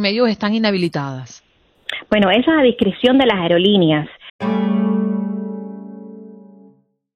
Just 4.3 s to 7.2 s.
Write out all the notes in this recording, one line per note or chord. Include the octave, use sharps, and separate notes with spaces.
C#3 G3 A3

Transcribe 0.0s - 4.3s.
medio están inhabilitadas? Bueno, eso es a discreción de las aerolíneas.